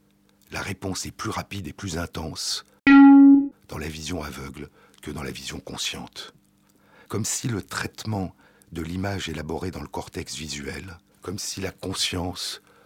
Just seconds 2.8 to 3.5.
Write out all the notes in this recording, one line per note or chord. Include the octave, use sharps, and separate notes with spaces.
C#4